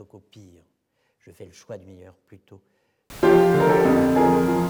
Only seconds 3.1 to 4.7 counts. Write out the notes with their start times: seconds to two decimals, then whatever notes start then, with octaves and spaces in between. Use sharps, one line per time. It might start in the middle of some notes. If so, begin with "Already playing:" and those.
3.23 F3 F4 G4
3.54 D3
3.60 A#4
3.69 G4 A4
3.85 F2
4.16 F3 G#4 A#4
4.47 F3